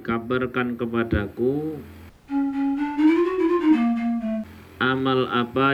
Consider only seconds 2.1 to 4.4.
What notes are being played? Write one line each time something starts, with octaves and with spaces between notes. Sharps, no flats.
C#4
C#4
D4
D#4
E4
F4
F#4
E4
F4
D#4
A#3
A#3
A3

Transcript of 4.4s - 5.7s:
amal apa